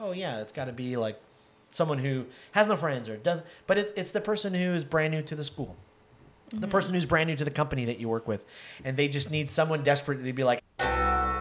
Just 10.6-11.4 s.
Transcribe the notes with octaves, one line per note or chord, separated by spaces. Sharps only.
C2 F#4 A4 B4 G5